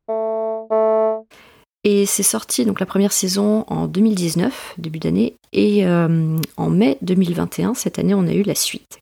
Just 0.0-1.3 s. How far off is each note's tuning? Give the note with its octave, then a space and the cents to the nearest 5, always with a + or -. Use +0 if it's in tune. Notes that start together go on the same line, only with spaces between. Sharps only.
A3 +10
A3 -5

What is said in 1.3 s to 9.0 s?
Et c'est sorti donc la première saison en 2019, début d'année, et euh, en mai 2021, cette année, on a eu la suite.